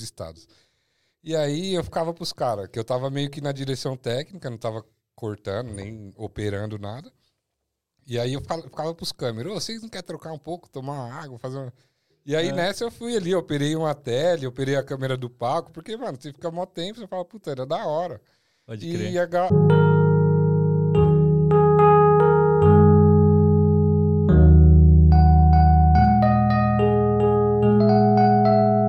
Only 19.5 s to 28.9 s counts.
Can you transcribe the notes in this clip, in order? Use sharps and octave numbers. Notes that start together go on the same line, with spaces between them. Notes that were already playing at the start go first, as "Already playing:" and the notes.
Already playing: G#2 D#3 F#3 G#4
A#4
E2 D#3 F#3 G#4
G#4
G#4
A#4
F#2 D#3 G#3 G#4
D#2 D#3 F#3
F#5
F#5
A#2 G#3 F#5
D#5
D#5
G#4
G#4
A#2 G#3 G#4
E5
F#5
F#5
E5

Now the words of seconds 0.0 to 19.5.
estados. E aí eu ficava pros caras, que eu tava meio que na direção técnica, não tava cortando, nem operando nada. E aí eu ficava, ficava pros câmeras, vocês não querem trocar um pouco, tomar uma água, fazer uma... E aí nessa eu fui ali, operei uma tele, operei a câmera do palco, porque, mano, você fica mó tempo, você fala, puta, era da hora. Pode E, a